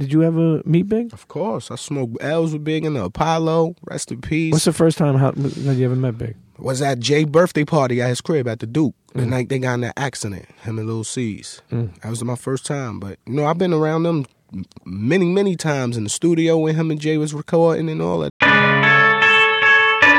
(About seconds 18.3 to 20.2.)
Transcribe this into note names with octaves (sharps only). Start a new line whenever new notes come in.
C#3 G#3 C#4 B4 D5
A4 C#5
A4 C#5
A4 C#5
D4 B4 D5